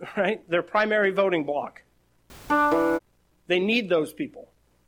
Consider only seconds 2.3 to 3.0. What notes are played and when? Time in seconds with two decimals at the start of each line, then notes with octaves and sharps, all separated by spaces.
2.50 D4
2.71 E3